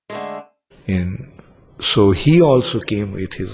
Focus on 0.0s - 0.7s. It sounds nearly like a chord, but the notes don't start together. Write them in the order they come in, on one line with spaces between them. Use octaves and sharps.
G#3 A3 D3